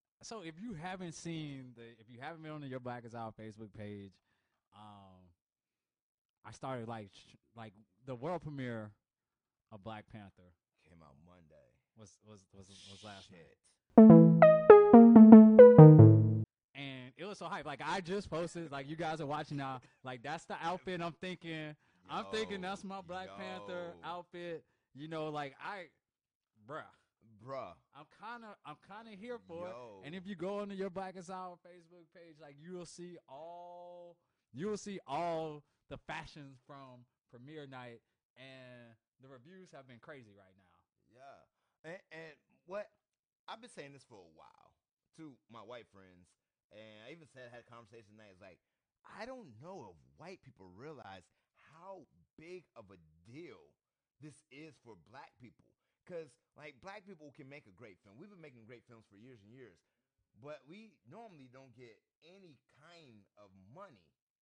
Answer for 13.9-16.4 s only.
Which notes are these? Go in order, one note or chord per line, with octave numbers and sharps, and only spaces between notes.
A3
E3
D#5
G#4
A#3
A3
A3
B4
D#3
A2